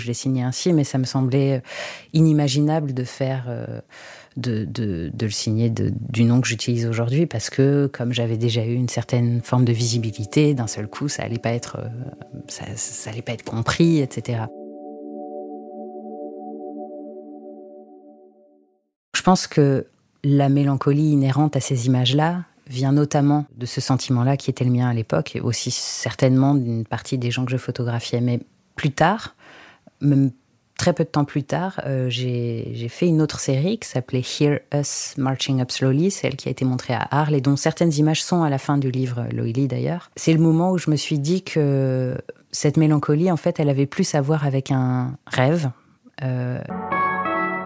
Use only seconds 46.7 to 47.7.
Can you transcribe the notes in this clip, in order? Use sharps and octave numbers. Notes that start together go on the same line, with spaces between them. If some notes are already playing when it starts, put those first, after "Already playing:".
Already playing: F#2 A3
F#3 C#5
E4 E5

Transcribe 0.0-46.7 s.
je l'ai signé ainsi, mais ça me semblait inimaginable de faire, euh, de, de, de, le signer du nom que j'utilise aujourd'hui, parce que comme j'avais déjà eu une certaine forme de visibilité, d'un seul coup, ça allait pas être, euh, ça, ça allait pas être compris, etc. pense que la mélancolie inhérente à ces images-là vient notamment de ce sentiment-là qui était le mien à l'époque, et aussi certainement d'une partie des gens que je photographiais. Mais plus tard, même très peu de temps plus tard, euh, j'ai fait une autre série qui s'appelait Hear Us Marching Up Slowly, celle qui a été montrée à Arles et dont certaines images sont à la fin du livre Loïli d'ailleurs. C'est le moment où je me suis dit que cette mélancolie, en fait, elle avait plus à voir avec un rêve euh,